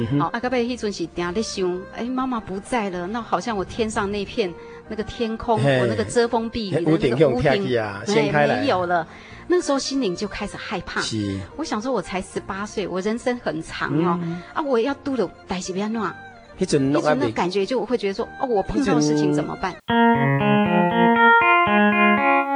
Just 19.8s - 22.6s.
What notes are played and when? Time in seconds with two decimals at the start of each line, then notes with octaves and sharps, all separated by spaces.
19.90 A#3
20.15 C#3
20.40 G#3
20.66 F3
20.91 A#3
21.16 A#4
21.41 F4
21.67 G#3
21.92 F4
22.17 C#4